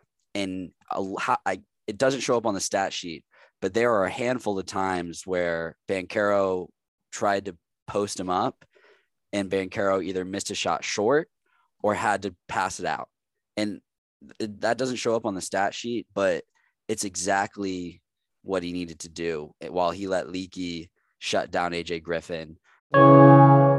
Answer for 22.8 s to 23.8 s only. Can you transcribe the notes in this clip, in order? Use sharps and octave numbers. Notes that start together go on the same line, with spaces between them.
C#3 E3 C#5